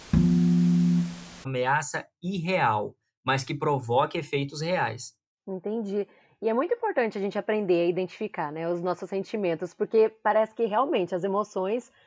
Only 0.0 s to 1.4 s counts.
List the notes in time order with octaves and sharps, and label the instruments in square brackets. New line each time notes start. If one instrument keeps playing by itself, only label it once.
[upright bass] F3 B3